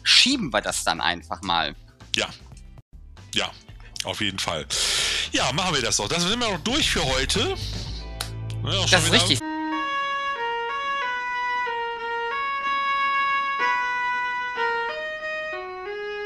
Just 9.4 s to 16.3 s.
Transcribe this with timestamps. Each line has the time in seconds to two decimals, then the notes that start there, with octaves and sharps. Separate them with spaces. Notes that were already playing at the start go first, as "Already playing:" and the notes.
Already playing: D#4
9.72 C#5
10.38 A#4
10.69 C#5
11.01 B4
11.66 A#4
11.98 A#4
12.31 C#5
12.63 C#5
13.59 B4
14.56 A#4
14.89 D#5
15.21 D#5
15.53 F#4
15.86 G#4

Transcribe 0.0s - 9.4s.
schieben wir das dann einfach mal. Ja. Ja, auf jeden Fall. Ja, machen wir das doch. Das sind wir noch durch für heute. Ja, das ist richtig,